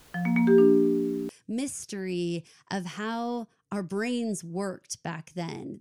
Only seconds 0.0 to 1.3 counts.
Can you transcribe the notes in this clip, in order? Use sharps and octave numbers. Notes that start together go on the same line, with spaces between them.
F3
A#3
A#3
G4
D4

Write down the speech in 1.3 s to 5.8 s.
mystery of how our brains worked back then.